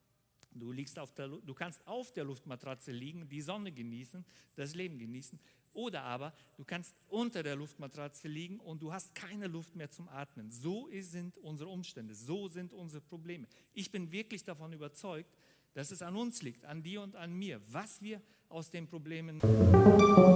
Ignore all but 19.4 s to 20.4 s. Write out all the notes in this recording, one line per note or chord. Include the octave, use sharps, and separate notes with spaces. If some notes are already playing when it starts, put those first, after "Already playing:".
A2
F#2
G4
G#3
D6
F#3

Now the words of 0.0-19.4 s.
Du, liegst auf der, du kannst auf der Luftmatratze liegen, die Sonne genießen, das Leben genießen. Oder aber du kannst unter der Luftmatratze liegen und du hast keine Luft mehr zum Atmen. So sind unsere Umstände, so sind unsere Probleme. Ich bin wirklich davon überzeugt, dass es an uns liegt, an dir und an mir, was wir aus den Problemen